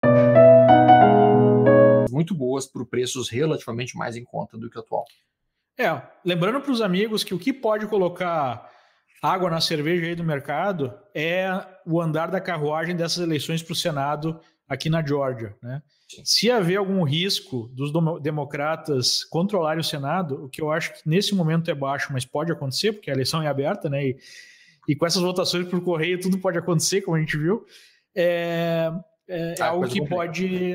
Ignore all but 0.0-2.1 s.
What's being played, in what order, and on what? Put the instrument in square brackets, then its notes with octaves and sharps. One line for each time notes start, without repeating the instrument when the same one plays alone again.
[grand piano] B2 [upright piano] D5
[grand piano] B3 [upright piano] E5
[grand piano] D#4 [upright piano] F#5
[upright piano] F#5
[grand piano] G#3 [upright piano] F5
[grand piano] B2
[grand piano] D#4 [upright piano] C#5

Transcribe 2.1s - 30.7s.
muito boas por preços relativamente mais em conta do que o atual. É, lembrando para os amigos que o que pode colocar água na cerveja aí do mercado é o andar da carruagem dessas eleições para o Senado aqui na Geórgia. Né? Se haver algum risco dos democratas controlarem o Senado, o que eu acho que nesse momento é baixo, mas pode acontecer, porque a eleição é aberta, né? E, e com essas votações por correio tudo pode acontecer, como a gente viu. É, é, ah, algo que pode